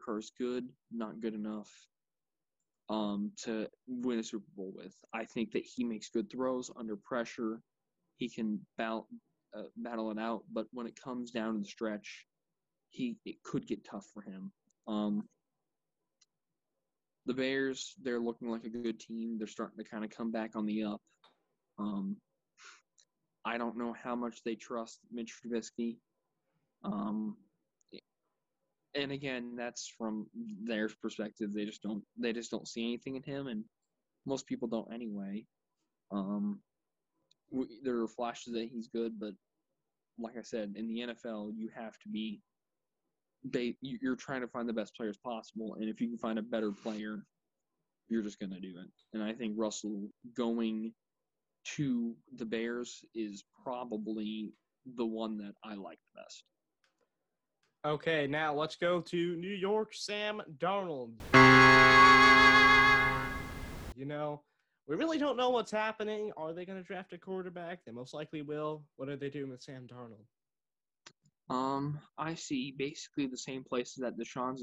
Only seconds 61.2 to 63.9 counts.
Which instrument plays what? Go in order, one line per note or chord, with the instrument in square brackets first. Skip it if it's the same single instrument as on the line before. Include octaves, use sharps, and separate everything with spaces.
[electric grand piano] C3 C7 [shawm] G#4 [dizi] C#6